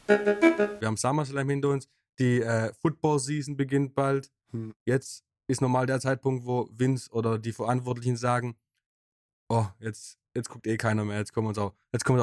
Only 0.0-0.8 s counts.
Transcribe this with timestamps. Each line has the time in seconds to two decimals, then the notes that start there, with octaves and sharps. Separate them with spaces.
0.09 G#3
0.26 G#3
0.42 E4
0.59 G#3